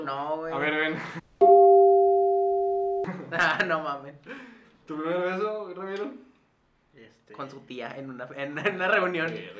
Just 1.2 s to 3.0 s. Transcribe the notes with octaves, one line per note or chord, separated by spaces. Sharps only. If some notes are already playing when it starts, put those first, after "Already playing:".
G4 F5